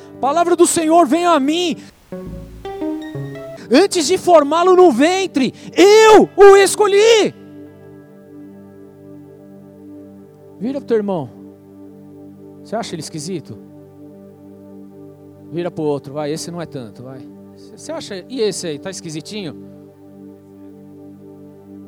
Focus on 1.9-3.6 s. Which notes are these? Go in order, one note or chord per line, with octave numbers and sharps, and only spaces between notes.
F#3
A1
G4
D#4
A#6
C#3
E5